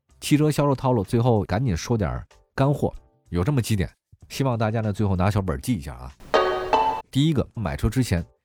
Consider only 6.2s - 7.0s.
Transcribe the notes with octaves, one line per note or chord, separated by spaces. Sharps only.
F#4 C#5 D#5
A5 B5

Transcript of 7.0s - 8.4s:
第一个，买车之前